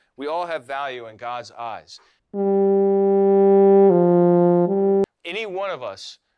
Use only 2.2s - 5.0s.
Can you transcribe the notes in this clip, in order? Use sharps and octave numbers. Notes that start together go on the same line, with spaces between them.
G3
F3
G3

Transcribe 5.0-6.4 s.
Any one of us